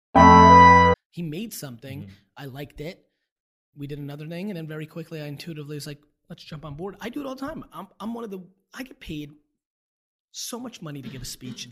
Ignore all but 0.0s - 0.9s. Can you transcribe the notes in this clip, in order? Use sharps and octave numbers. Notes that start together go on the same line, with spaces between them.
F2 A3 G5 B5
B4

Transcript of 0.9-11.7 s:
He made something. Mm-hmm. I liked it. We did another thing, and then very quickly, I intuitively was like, "Let's jump on board." I do it all the time. I'm I'm one of the. I get paid so much money to give a speech.